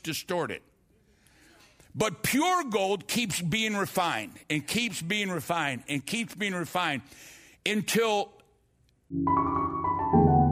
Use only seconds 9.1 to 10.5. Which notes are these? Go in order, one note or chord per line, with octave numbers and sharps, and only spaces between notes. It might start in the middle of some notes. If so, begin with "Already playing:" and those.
Already playing: F#2 C#3 E3
B5
C#6
D6
C#6
B5
A5
E2 D3 A3 G5
F#5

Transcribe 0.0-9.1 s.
distorted. But pure gold keeps being refined and keeps being refined and keeps being refined until